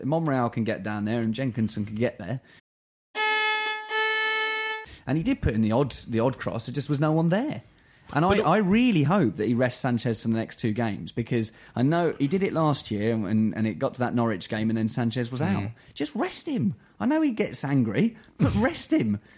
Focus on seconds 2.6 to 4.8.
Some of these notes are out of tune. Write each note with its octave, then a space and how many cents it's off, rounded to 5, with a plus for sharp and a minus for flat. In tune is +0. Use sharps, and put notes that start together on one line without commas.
A4 -40
A4 -15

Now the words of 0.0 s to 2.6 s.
Monreal can get down there, and Jenkinson can get there,